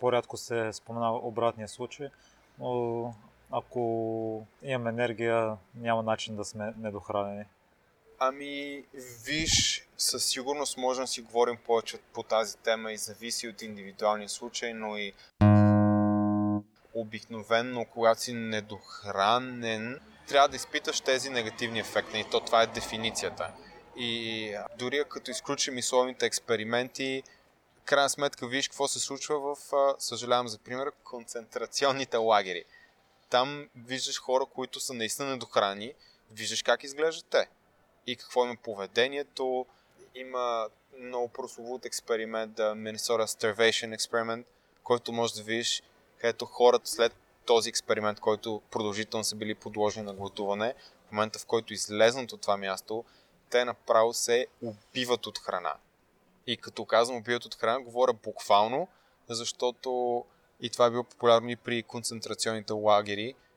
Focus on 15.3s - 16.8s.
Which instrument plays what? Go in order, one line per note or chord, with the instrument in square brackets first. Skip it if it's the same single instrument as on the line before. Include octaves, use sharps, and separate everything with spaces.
[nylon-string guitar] G#2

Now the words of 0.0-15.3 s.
по-рядко се споменава обратния случай, но ако имаме енергия, няма начин да сме недохранени. Ами, виж, със сигурност можем да си говорим повече по тази тема и зависи от индивидуалния случай, но и